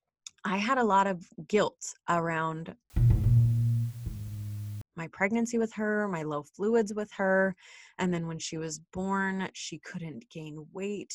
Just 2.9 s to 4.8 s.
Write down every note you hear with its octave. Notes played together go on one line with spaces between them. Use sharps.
A#2
G#2
A#2
G#2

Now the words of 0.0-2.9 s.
I had a lot of guilt around